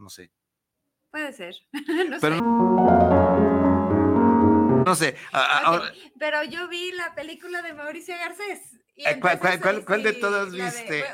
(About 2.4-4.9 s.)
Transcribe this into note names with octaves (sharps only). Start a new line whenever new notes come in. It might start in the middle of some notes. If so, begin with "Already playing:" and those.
Already playing: A#3
F#3
F#5
F2 F5
D#5
F#2 C#5
G#3
F#2
G#2
A#3
G#2
C3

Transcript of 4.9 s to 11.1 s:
no sé. ahora- Pero yo vi la película de Mauricio Garcés. y Eh, ¿cuál- cuál- entonces, cuál- cuál de sí, todas de- viste?